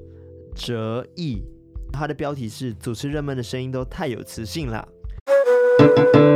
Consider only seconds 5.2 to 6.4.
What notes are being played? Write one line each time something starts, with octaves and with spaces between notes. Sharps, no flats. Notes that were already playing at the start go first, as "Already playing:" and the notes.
C#5
B4
D3
D3
D3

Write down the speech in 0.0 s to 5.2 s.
哲毅，他的标题是“主持人们的声音都太有磁性了”。